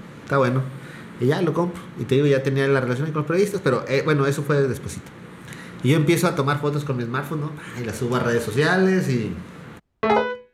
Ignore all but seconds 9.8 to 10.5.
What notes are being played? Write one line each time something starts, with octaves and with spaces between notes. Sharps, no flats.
A3
G#4
B4